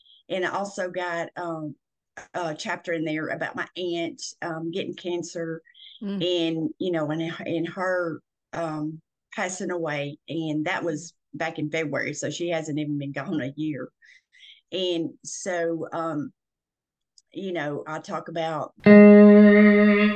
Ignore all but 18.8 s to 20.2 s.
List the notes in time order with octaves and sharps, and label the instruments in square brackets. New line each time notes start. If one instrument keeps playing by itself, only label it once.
[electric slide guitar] G#3